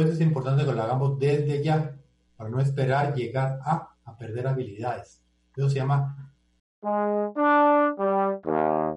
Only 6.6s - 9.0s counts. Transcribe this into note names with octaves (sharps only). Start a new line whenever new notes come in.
G#3
D4
G3
D#2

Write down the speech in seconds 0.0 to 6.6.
eso es importante que lo hagamos desde ya, para no esperar llegar a a perder habilidades. Eso se llama